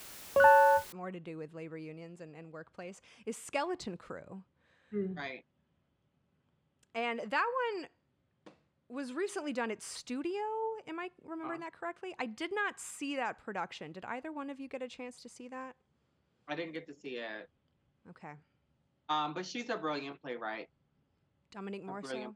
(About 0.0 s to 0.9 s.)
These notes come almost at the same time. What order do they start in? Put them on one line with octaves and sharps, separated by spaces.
C#5 F#6 A5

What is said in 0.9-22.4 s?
more to do with labor unions and, and workplace, is Skeleton Crew. Right. And that one was recently done at Studio. Am I remembering Oh. that correctly? I did not see that production. Did either one of you get a chance to see that? I didn't get to see it. Okay. Um, but she's a brilliant playwright. Dominique Morisseau. brilliant